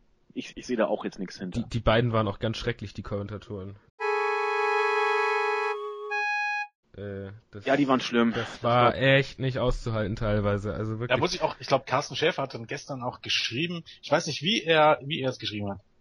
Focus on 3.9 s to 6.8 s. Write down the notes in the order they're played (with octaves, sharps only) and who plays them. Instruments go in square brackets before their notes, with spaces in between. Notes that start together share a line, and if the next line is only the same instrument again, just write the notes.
[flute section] G#4 C#6 [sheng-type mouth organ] A4 G#5 B5
[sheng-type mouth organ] G#5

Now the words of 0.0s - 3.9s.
Ich, ich sehe da auch jetzt nichts hinter. Die, die beiden waren auch ganz schrecklich, die Kommentatoren.